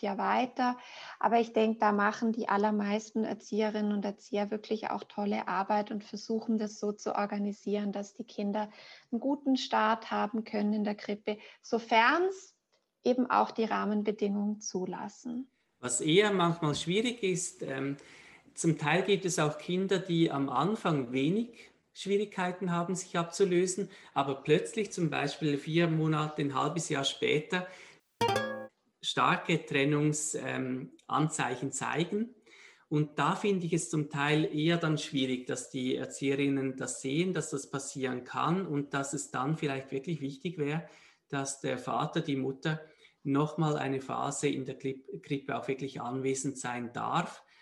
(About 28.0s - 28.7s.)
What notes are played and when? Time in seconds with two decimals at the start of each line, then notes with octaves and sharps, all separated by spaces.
28.21 A#4
28.28 G4
28.36 C#5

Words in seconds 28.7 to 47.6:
starke Trennungsanzeichen ähm, zeigen. Und da finde ich es zum Teil eher dann schwierig, dass die Erzieherinnen das sehen, dass das passieren kann und dass es dann vielleicht wirklich wichtig wäre, dass der Vater, die Mutter nochmal eine Phase in der Krippe auch wirklich anwesend sein darf